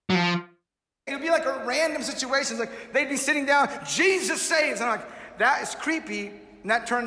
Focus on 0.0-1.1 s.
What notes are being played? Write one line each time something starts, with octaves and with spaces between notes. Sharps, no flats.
F#3
F3